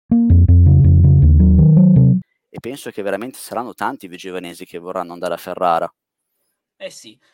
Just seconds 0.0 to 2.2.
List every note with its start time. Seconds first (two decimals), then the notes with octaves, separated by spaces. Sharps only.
0.11 A#3
0.30 F2
0.48 F2
0.66 C#3
0.84 F2
1.04 C#3
1.22 D#2
1.39 F#3
1.58 D#3
1.76 F#3
1.96 C3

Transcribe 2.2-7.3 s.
e penso che veramente saranno tanti i vigevanesi che vorranno andare a Ferrara. Eh sì,